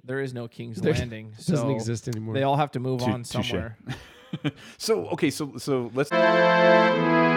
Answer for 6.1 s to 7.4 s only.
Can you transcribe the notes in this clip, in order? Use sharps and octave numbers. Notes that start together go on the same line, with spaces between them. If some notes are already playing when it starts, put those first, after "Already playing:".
Already playing: F3 A3 E4 A4 C5
E3 B3 E4 G#4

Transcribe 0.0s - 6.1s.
There is no King's There's- Landing. It doesn't exist anymore. They all have to move Tou- on touche. somewhere. So okay, so so let's.